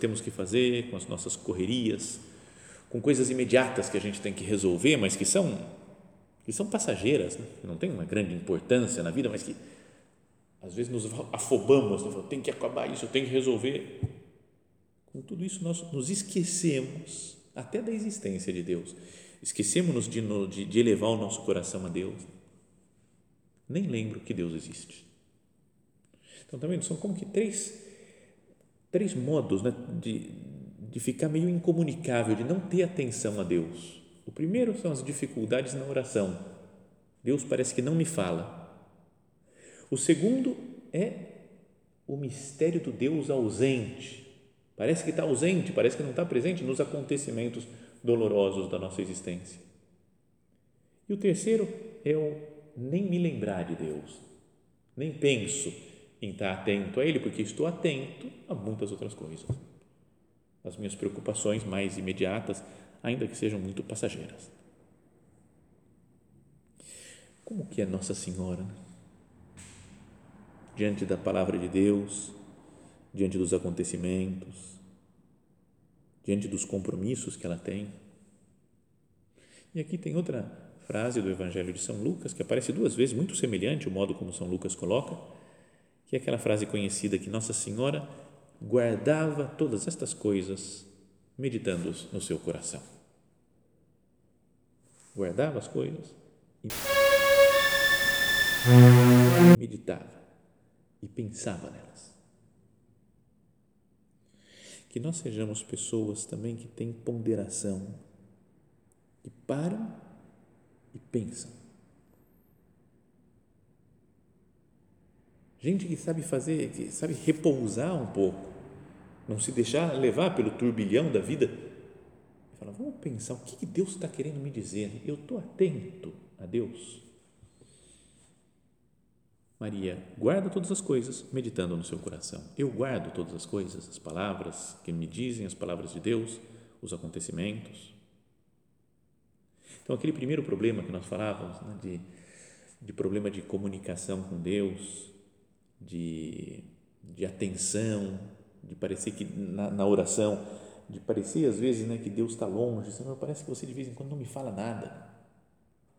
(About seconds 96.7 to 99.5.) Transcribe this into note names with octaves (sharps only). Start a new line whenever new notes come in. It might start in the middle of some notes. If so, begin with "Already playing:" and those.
C#5
A6
B2
F3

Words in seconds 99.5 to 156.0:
meditava e pensava nelas. Que nós sejamos pessoas também que têm ponderação, que param e pensam Gente que sabe fazer, que sabe repousar um pouco, não se deixar levar pelo turbilhão da vida. E fala, vamos pensar, o que Deus está querendo me dizer? Eu estou atento a Deus. Maria, guarda todas as coisas, meditando no seu coração. Eu guardo todas as coisas, as palavras que me dizem, as palavras de Deus, os acontecimentos. Então, aquele primeiro problema que nós falávamos, né, de, de problema de comunicação com Deus, de, de atenção, de parecer que na, na, oração, de parecer às vezes né, que Deus está longe, parece que você de vez em quando não me fala nada.